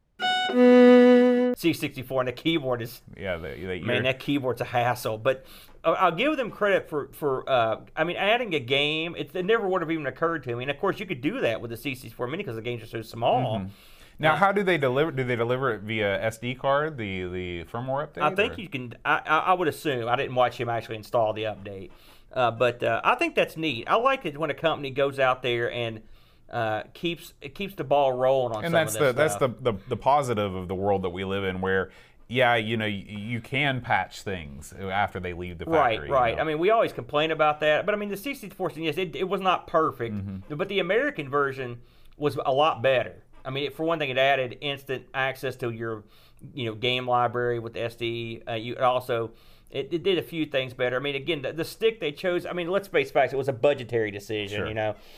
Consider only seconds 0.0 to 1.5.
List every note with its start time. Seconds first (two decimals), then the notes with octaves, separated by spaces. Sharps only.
0.21 F#5
0.53 B3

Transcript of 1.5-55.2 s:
C64, and the keyboard is yeah, the, the, man, that keyboard's a hassle. But I- I'll give them credit for for uh, I mean, adding a game. It, it never would have even occurred to me. And of course, you could do that with the C64 Mini because the games are so small. Mm-hmm. Now, how do they deliver? Do they deliver it via SD card? The the firmware update? I think or- you can. I, I, would assume. I didn't watch him actually install the update, uh, but uh, I think that's neat. I like it when a company goes out there and uh, keeps it keeps the ball rolling on and some that's the this that's the, the the positive of the world that we live in, where yeah, you know, you, you can patch things after they leave the Right, factory. you right. know. I mean, we always complain about that, but I mean, the C64, yes, it, it was not perfect, Mm-hmm. but the American version was a lot better. I mean, for one thing, it added instant access to your, you know, game library with SD. Uh, you also it, it did a few things better. I mean, again, the, the stick they chose. I mean, let's face facts, it was a budgetary decision. Sure. You know,